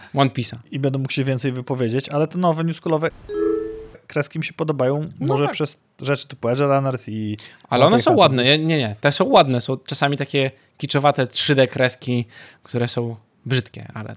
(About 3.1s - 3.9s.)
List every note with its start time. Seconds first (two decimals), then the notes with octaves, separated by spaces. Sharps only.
3.29 G#4
3.34 E4
3.40 A4